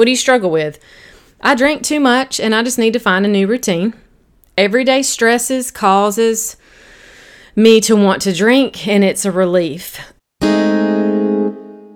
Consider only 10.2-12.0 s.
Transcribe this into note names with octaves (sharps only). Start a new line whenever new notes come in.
G#3 A3 C4 D#4 G#4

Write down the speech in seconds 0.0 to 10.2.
What do you struggle with? I drink too much and I just need to find a new routine. Everyday stresses causes me to want to drink and it's a relief.